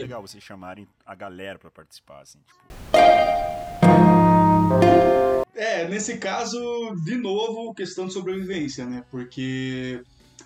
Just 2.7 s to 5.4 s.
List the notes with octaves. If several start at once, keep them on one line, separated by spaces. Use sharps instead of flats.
D#5 F5 G5
G#2 F3 D#4
C3
F4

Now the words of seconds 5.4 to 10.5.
É, nesse caso, de novo, questão de sobrevivência, né? Porque